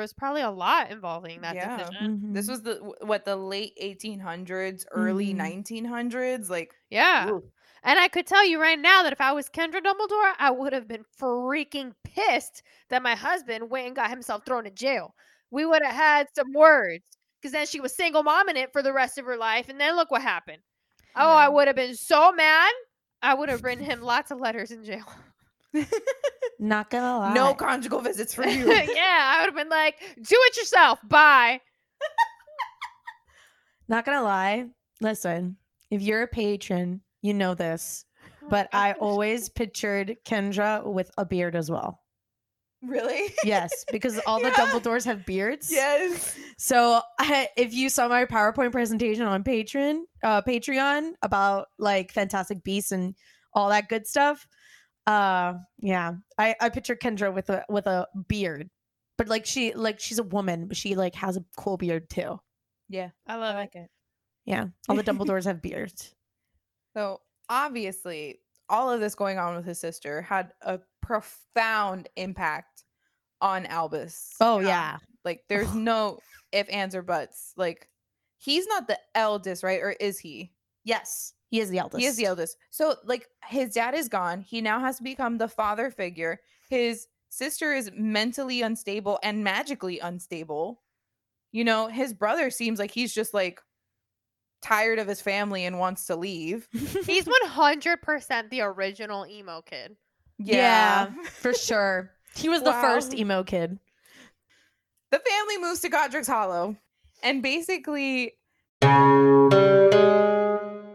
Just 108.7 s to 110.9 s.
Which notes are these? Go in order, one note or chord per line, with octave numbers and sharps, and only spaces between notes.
C#3
G3
G#3